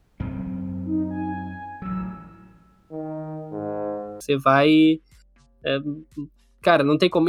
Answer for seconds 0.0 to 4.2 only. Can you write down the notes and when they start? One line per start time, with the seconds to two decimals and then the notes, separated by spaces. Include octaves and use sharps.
0.20 F#2 C4
0.86 D#4
1.11 G#5
1.82 A1 F#3 E6
2.91 D#3
3.52 G#2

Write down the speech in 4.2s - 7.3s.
Você vai. É, cara, não tem como.